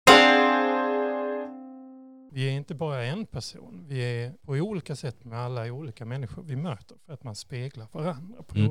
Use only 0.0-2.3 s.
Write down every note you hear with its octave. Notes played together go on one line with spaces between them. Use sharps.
C4 D4 G#4 C5 F5 F#5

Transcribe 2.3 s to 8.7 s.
Vi är inte bara en person. Vi är på olika sätt med alla olika människor vi möter för att man speglar varandra på Mm.